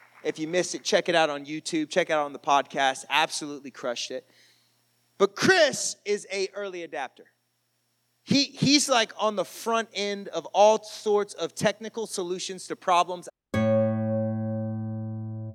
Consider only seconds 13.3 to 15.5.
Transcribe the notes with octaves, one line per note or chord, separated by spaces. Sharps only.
A2 C#5